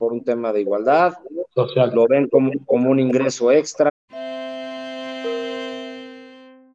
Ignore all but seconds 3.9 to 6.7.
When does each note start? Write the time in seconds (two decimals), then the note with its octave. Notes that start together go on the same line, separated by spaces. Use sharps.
4.13 C4 C5 E5
5.24 A#4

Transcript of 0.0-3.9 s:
por un tema de igualdad, Social. lo ven como, como un ingreso extra,